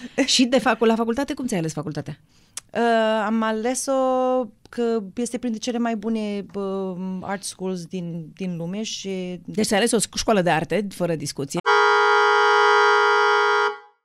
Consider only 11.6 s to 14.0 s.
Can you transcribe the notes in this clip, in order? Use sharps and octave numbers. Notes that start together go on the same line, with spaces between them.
G#4 A#4 B5 C#6 G6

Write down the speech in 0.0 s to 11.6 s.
Și de fac, la facultate, cum ți-ai ales facultatea? Uh, am ales-o că este printre cele mai bune uh, art schools din, din lume și Deci ți-ai ales o sc- școală de arte, fără discuție.